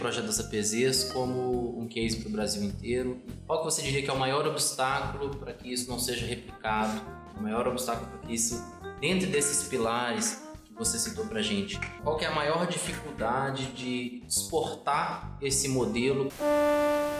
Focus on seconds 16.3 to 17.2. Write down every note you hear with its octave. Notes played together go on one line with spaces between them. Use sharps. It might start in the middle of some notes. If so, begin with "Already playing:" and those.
D4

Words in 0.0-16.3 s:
projeto das APZs como um case para o Brasil inteiro. Qual que você diria que é o maior obstáculo para que isso não seja replicado? O maior obstáculo para que isso, dentro desses pilares você citou para gente, qual que é a maior dificuldade de exportar esse modelo